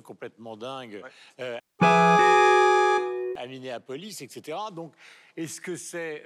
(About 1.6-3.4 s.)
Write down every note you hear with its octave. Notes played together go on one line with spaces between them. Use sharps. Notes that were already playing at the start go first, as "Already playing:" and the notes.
F3 G#4 B4 E5 G#5 D6
F#4 B4